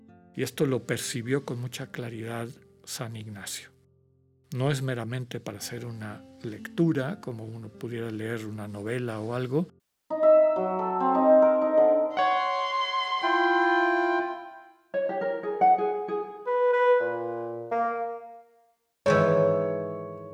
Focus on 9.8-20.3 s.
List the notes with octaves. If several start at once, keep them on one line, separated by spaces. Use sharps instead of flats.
D#4
E5
F#3
A4
C4
D#4
A#4
D#4
D3
C#5 F#5 C6
E4 F4 G5
C#5
G4
A#4
G#4
F#5
G#4
G#4
B4
B4
A#2
A#3
G#2 D#3 E3 C#5